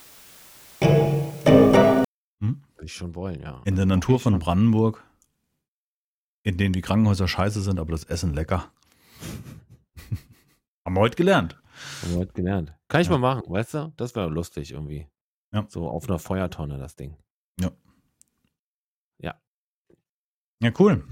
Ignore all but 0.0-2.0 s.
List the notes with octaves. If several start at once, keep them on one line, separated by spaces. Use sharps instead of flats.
F#2 D3 E3
G#2 D#3 C4 C#4 D5 D#5
G3 B4 E5 A#5 D6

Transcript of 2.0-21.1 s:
Hm? Würde ich schon wollen, ja. In der Natur von. Brandenburg, in denen die Krankenhäuser scheiße sind, aber das Essen lecker. Haben wir heute gelernt. Haben wir heute gelernt. Kann ich Ja. mal machen, weißt du? Das wäre lustig irgendwie. Ja. So auf einer Feuertonne, das Ding. Ja, cool.